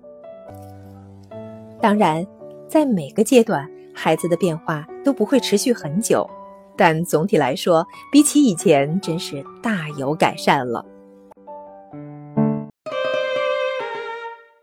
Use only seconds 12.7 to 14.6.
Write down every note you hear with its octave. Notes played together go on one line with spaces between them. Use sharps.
D#5
C5 D5
D#5
D5
D5
G#4 A#4
G#4